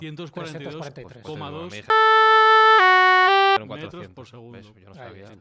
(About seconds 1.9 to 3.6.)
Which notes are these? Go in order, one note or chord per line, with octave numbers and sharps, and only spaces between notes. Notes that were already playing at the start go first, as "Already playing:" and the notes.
Already playing: A4
F#4
G4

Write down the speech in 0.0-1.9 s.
342,2